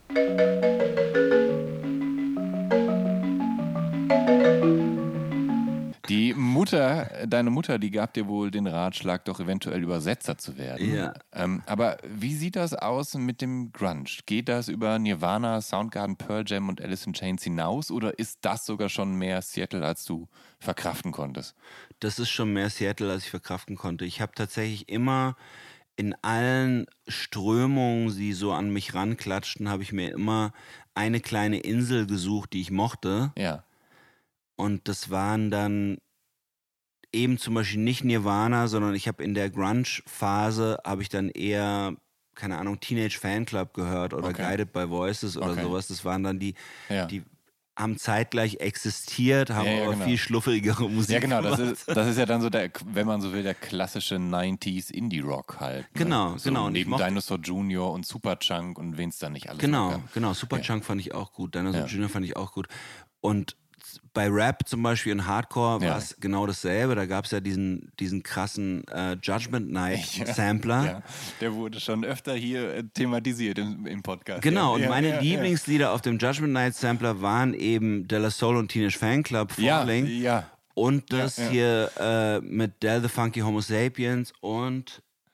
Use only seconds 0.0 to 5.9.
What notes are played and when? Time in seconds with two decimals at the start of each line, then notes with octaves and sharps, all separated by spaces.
0.10 C#4
0.16 B4 D#5
0.28 F#3
0.38 B4 D#5
0.45 F#3
0.62 A#3 B4 D#5
0.80 E3 A#4 C#5
0.97 E3 A#4 C#5
1.14 C#4 G#4 B4
1.31 A#3 G#4 B4
1.49 D#3
1.66 D#3
1.83 C#4
2.01 C#4
2.18 C#4
2.37 F#3
2.53 F#3
2.71 A#3 A#4 C#5
2.88 F#3
3.05 F#3
3.23 C#4
3.40 A#3
3.58 E3
3.75 E3
3.93 C#4
4.10 B3 C#5 E5
4.27 B3 B4 D#5
4.40 C#5
4.44 E3 B4 D#5
4.62 E3 E4
4.80 A#3
4.97 D#3
5.15 D#3
5.32 C#4
5.49 A#3
5.67 D#3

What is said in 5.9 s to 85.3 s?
Die Mutter, deine Mutter, die gab dir wohl den Ratschlag, doch eventuell Übersetzer zu werden. Ja. Ähm, aber wie sieht das aus mit dem Grunge? Geht das über Nirvana, Soundgarden, Pearl Jam und Alice in Chains hinaus oder ist das sogar schon mehr Seattle, als du verkraften konntest? Das ist schon mehr Seattle, als ich verkraften konnte. Ich habe tatsächlich immer in allen Strömungen, die so an mich ranklatschten, habe ich mir immer eine kleine Insel gesucht, die ich mochte. Ja. Und das waren dann eben zum Beispiel nicht Nirvana, sondern ich habe in der Grunge-Phase habe ich dann eher keine Ahnung Teenage Fanclub gehört oder Okay. Guided by Voices oder Okay. sowas. Das waren dann die, Ja. die haben zeitgleich existiert, haben Ja, ja, aber genau. viel schluffigere Musik Ja, genau, das ist, das ist ja dann so der, wenn man so will, der klassische 90s Indie-Rock halt. Ne? Genau, so genau, Neben Dinosaur Junior und Superchunk und wen es da nicht alles Genau, genau. Superchunk fand ich auch gut. Dinosaur Ja. Junior fand ich auch gut. Und bei Rap zum Beispiel und Hardcore Ja. war es genau dasselbe. Da gab es ja diesen, diesen krassen äh, Judgment Night Sampler. Ja, der wurde schon öfter hier äh, thematisiert im, im Podcast. Genau, ja, und ja, meine ja, Lieblingslieder auf dem Judgment Night Sampler waren eben Della Soul und Teenage Fanclub Ja, Falling. ja. Und das Ja, ja. hier äh, mit Del the Funky Homo Sapiens und